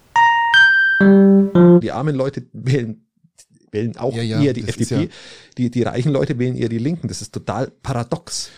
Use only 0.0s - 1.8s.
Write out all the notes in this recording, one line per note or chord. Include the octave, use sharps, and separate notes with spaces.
A#5
G6
G3
F3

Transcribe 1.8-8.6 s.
Die armen Leute wählen, wählen auch Ja, ja, eher die FDP. ja- die, die reichen Leute wählen eher die Linken. Das ist total paradox.